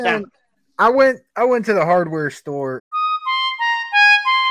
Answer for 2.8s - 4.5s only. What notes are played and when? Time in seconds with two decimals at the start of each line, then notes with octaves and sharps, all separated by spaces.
2.92 D#6
3.26 C6
3.59 A#5
3.92 G#5
4.25 C6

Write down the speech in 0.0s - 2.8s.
December. I went I went to the hardware store